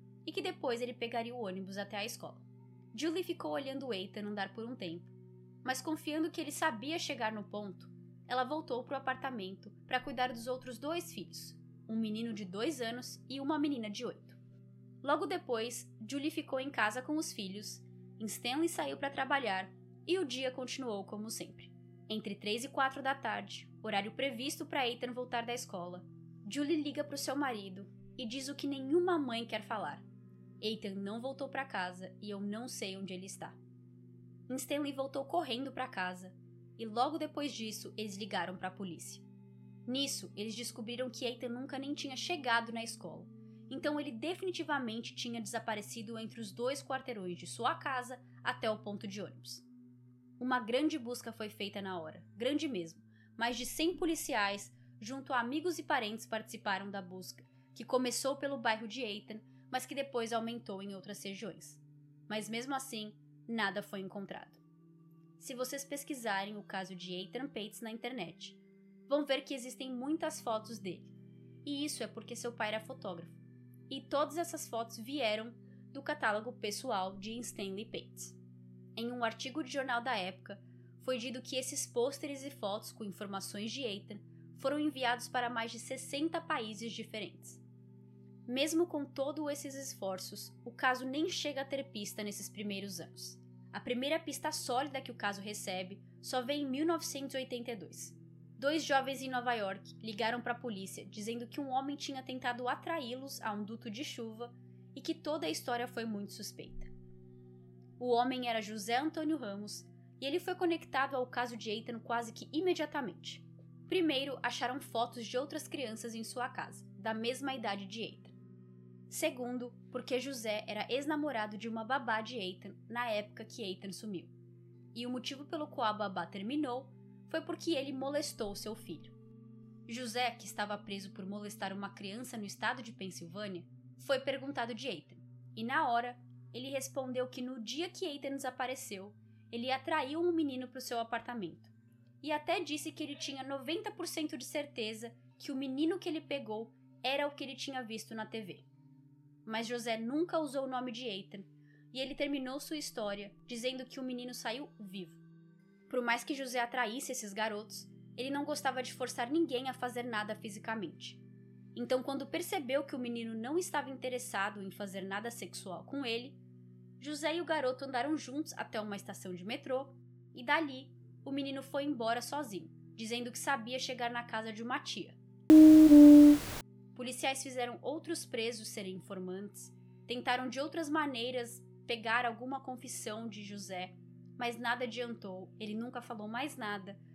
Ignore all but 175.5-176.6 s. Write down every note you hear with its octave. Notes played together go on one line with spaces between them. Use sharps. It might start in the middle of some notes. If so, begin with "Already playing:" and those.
Already playing: D#4
D4